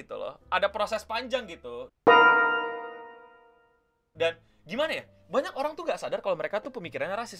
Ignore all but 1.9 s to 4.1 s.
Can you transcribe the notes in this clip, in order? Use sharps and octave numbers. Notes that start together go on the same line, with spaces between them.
A#4 B4 F5 A#5 D#6